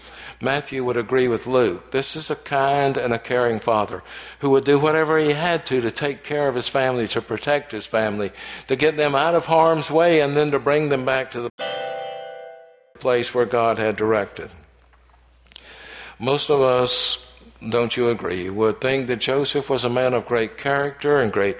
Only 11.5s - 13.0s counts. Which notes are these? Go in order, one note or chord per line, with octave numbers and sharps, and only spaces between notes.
B4 C5 D5 E5 G5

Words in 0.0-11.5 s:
Matthew would agree with Luke. This is a kind and a caring father who would do whatever he had to to take care of his family, to protect his family, to get them out of harm's way, and then to bring them back to the